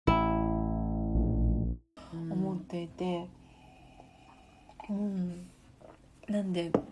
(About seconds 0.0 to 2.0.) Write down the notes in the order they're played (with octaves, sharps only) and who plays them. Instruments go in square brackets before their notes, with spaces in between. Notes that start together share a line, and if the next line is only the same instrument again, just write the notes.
[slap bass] A1 [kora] E4
[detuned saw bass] A#1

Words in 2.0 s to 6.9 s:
思っていて。うんなんで